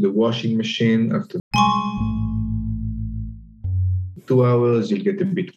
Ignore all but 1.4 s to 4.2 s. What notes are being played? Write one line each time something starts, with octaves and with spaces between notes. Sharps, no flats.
B2 G3 G#3 G#5 C6 C#6
A1 G#2 A3
F#2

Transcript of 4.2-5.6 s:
two hours you'll get a bit